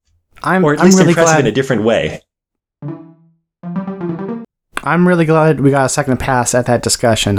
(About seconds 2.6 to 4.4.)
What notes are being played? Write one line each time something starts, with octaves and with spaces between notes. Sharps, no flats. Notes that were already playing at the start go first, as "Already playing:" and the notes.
D3
E3
F3
G3
G3
F3
E3
G3
A#3